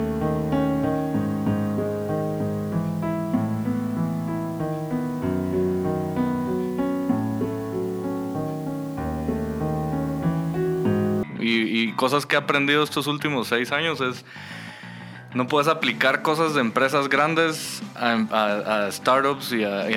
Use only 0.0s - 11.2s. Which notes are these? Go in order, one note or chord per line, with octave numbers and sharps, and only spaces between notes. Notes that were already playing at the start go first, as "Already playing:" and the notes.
Already playing: D#2 A3 C#4
D#3
C#4
D#3
G#2
G#2
G#3
D#3
G#2
E3
E4
A2
B3
E3
E4
D#3
B3
F#2
F#3
D#3
B3
F#3
C#4
A2
A3
F#3
C#4
D#3
C#4
D#2
A3
D#3
C#4
E3
F#4
G#2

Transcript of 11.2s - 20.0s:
Y, y cosas que he aprendido estos últimos seis años es... No puedes aplicar cosas de empresas grandes a, a- a startups y a, y a